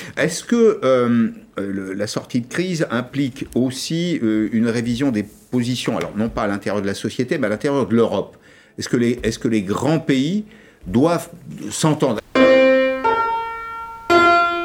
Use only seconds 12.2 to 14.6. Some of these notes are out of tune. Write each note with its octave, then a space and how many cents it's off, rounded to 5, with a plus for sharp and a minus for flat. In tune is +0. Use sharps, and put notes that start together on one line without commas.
C4 +5
A#4 -35
F4 -25